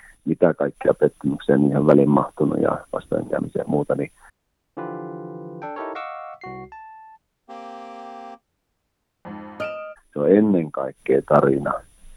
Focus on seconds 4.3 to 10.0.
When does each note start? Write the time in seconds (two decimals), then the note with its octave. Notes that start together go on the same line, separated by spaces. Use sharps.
4.77 D3 E3 F3 F4 G4 B4
5.62 D4 A4 G5
5.76 D#4 E4 G4 A4 A#4 C#5
5.95 D#5 F5 F#5 C#6 D6 E6
6.41 C2 F#4 C7
6.72 A5
7.49 A#3 C4 G4
9.25 F2 G#2
9.60 D#5 F6 D7 E7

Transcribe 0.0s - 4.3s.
mitä kaikkia pettymyksiä niihin väliin mahtunut ja vastaankäymisiä ja muuta, niin